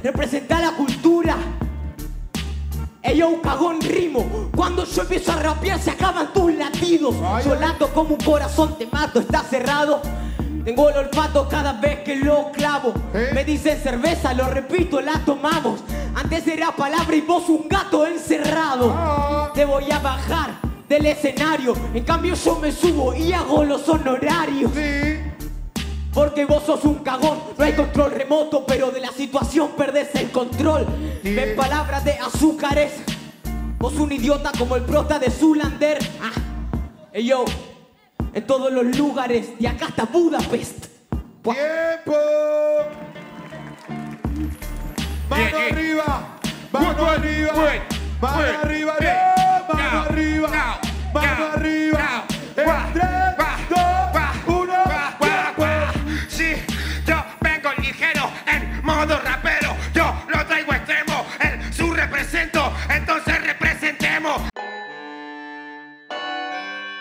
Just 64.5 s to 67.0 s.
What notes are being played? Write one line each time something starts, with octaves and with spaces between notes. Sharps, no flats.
G#3 B4 G#5 A6
D3
E3 D4 F5 F#5 C#6 A6 F#7
G3 C5 G6 D7